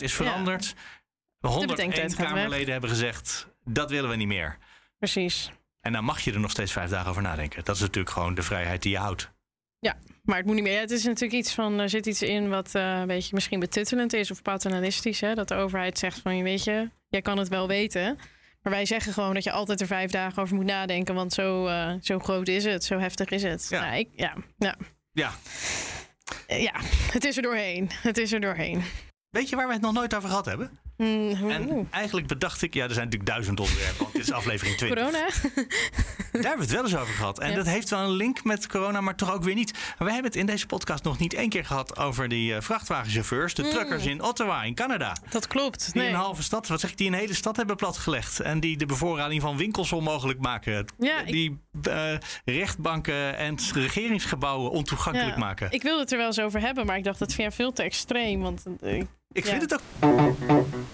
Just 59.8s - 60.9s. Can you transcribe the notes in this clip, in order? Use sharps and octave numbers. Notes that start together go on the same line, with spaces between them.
B2
D3
B2
D3
B2
D3
B2
D3
B2
D3
B2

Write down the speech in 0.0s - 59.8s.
is ja. veranderd. bedenktijd 101 gaat weg. Kamerleden hebben gezegd: dat willen we niet meer. Precies. En dan mag je er nog steeds vijf dagen over nadenken. Dat is natuurlijk gewoon de vrijheid die je houdt. Ja, maar het moet niet meer. Ja, het is natuurlijk iets van, er zit iets in wat eh, een beetje misschien betuttelend is of paternalistisch. Hè? Dat de overheid zegt van, weet je, jij kan het wel weten. Maar wij zeggen gewoon dat je altijd er vijf dagen over moet nadenken. Want zo, eh, zo groot is het, zo heftig is het. Ja. Nou, ik, ja, ja. Ja, ja, het is er doorheen. Het is er doorheen. weet je waar we het nog nooit over gehad hebben? Mm, hoe- En eigenlijk bedacht ik, ja, er zijn natuurlijk duizend onderwerpen, want dit is aflevering 20. Corona? Daar hebben we het wel eens over gehad. En Ja. dat heeft wel een link met corona, maar toch ook weer niet. We hebben het in deze podcast nog niet één keer gehad over die eh, vrachtwagenchauffeurs, de truckers in Ottawa in Canada. Dat klopt. Die Mm. Nee. een halve stad, wat zeg ik, die een hele stad hebben platgelegd. En die de bevoorrading van winkels onmogelijk maken. Ja, ik- die eh, rechtbanken en regeringsgebouwen ontoegankelijk Ja. maken. Ik, wilde het er wel eens over hebben, maar ik dacht dat vind veel te extreem. Want, eh, vind ja. het ook